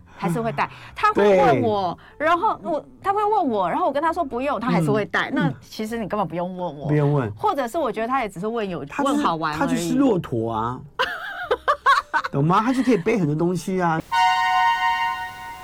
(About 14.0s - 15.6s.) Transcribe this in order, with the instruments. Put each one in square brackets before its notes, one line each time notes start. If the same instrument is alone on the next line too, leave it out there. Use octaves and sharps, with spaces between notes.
[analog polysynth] F#5 A#5 C6